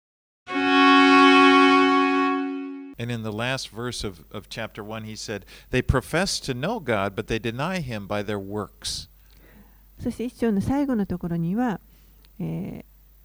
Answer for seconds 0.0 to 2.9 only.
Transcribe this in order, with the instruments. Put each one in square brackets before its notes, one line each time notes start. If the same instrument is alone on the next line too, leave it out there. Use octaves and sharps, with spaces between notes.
[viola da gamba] C#4 F#4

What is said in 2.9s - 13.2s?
And in the last verse of, of chapter 1, he said, They profess to know God, but they deny him by their works. そして一章の最後のところには、えー